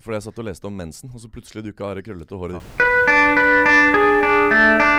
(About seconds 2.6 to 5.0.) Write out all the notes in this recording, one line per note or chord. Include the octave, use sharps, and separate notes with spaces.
B4
D4
B4
D4
G#4
D4
A3
D4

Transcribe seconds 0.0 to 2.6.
Fordi jeg satt og leste om mensen, og så plutselig dukka det krøllete håret Ja,